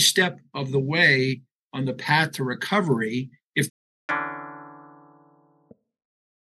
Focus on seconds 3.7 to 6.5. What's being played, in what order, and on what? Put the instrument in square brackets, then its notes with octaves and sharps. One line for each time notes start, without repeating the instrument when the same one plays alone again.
[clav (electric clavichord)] D3 E3 C#4 D4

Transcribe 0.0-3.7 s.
step of the way on the path to recovery, if